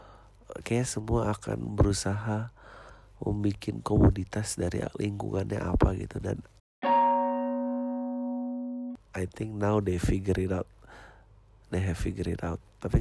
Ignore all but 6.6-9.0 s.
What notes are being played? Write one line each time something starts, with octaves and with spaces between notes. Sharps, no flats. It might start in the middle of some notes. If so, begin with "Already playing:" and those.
B3 C#5 A#5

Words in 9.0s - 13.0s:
I think now they figure it out. They have figure it out. Tapi